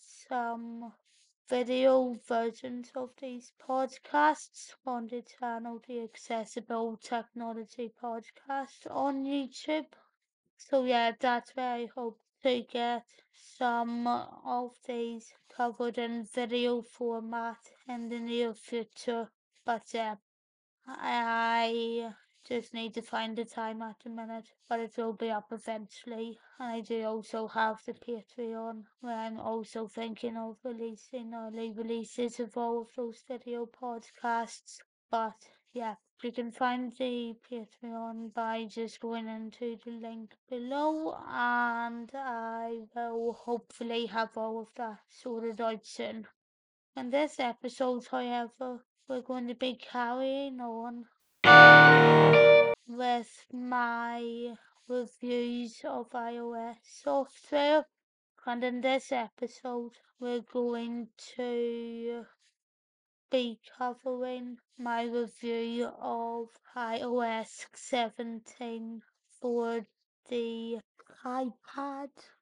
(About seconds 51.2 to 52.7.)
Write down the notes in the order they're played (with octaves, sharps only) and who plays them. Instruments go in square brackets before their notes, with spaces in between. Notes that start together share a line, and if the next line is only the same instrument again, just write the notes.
[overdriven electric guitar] A#2 D#3 [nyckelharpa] D5 F#5
[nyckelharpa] A#4
[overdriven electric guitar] D5